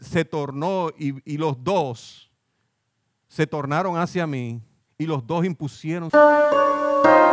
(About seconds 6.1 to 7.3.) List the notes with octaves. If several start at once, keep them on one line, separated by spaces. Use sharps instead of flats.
D4
C#5
D#4 F4 C5 G5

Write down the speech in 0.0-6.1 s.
se tornó y los dos, se tornaron hacia mí y los dos impusieron